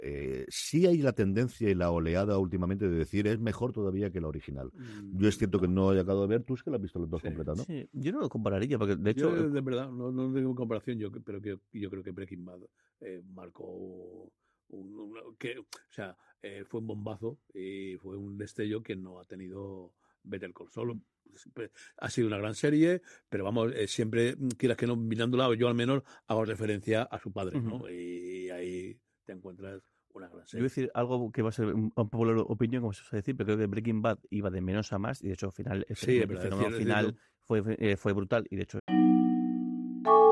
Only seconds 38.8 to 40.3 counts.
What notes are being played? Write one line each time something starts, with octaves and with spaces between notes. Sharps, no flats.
F#3 B3 D4 D#4
A4 E5 G5 G#5 C#6 D6